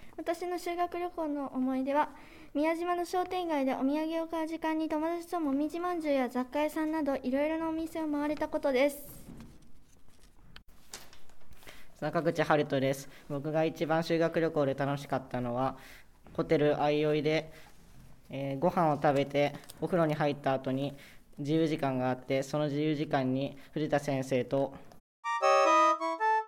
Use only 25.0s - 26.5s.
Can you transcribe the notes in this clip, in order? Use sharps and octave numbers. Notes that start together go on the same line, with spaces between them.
A#5 D6
G4 C#5 D#5 E6
E4 D#5 E5 D#6
E4 C#6
A4 A5